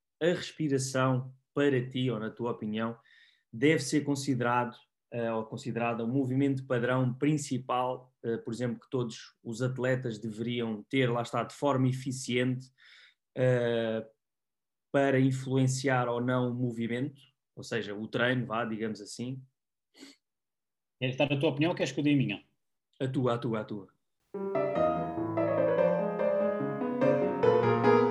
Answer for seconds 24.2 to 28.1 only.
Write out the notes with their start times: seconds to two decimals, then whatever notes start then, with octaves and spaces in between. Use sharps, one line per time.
24.34 G3
24.55 C#3 D5 E5
24.75 E2 D#5 F5
24.96 E3
25.17 A2
25.37 E3 D5 E5
25.47 C#5 D#5
25.57 C#4 C5 D5
25.68 B4 C#5
25.78 F3 C5 D5
25.99 G#3
26.19 G#3 C5 D5
26.40 G#3
26.60 C#3
26.81 B3
27.01 C#3 C5 D5
27.22 F#3
27.43 A#2 A4 B4
27.63 A#2 G#4 A#4
27.84 B3 G#4 A#4